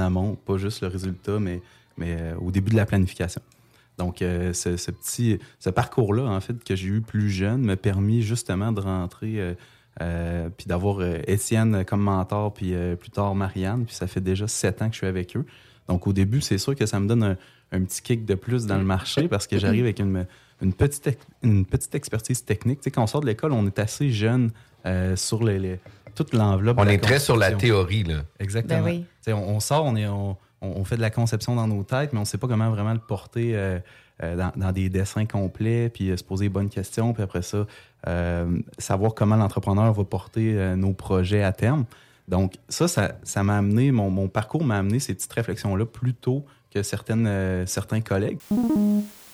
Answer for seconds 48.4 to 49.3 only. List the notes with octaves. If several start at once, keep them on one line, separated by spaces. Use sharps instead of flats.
G#3
B3
A#3
D#4
G#3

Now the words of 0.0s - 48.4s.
amont, pas juste le résultat, mais, mais euh, au début de la planification. Donc, ce, petit, ce parcours-là, en fait, que j'ai eu plus jeune, m'a permis justement de rentrer, puis d'avoir Étienne comme mentor, puis plus tard Marianne, puis ça fait déjà sept ans que je suis avec eux. Donc, au début, c'est sûr que ça me donne un, un petit kick de plus dans le marché parce que j'arrive avec une, une, petite, une petite expertise technique. Tu sais, quand on sort de l'école, on est assez jeune euh, sur les, les- toute l'enveloppe. On est très sur la théorie, là. Exactement. Ben oui. Tu sais, On, on sort, on, est, on, on- fait de la conception dans nos têtes, mais on ne sait pas comment vraiment le porter euh, euh, dans, dans des dessins complets, puis euh, se poser les bonnes questions, puis après ça, euh, savoir comment l'entrepreneur va porter euh, nos projets à terme. Donc, ça, ça ça m'a amené, mon, mon parcours m'a amené ces petites réflexions-là plus tôt que certaines, euh, certains collègues.